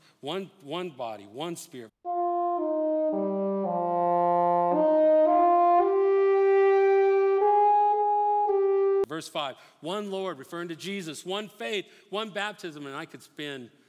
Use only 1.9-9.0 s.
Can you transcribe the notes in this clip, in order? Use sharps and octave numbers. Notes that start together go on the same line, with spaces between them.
F4
D#4
G3
F3
D#4
F4
G4
G#4
G#4
G4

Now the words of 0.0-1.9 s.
one, one body, one spirit.